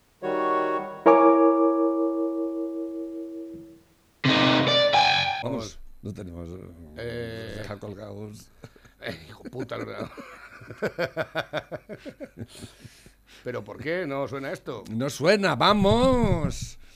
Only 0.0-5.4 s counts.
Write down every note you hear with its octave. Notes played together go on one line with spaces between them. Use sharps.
D#3 G3 F#4 C#5
E4 A#4 C#5 G#5 D6
C3 D#4
D5
G5 G#5